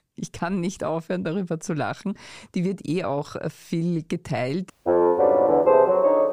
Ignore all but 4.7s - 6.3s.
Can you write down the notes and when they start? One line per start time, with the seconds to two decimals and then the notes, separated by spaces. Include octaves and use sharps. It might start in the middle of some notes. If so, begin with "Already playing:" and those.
4.86 F2
5.18 G#2 C#3 F#3 G3 B3 D4
5.47 E2 D3
5.66 C#2 C3 E3 G#4 A4 C5
5.87 F#3
6.04 D3 D#4 C#5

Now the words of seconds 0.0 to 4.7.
ich kann nicht aufhören, darüber zu lachen. Die wird eh auch viel geteilt.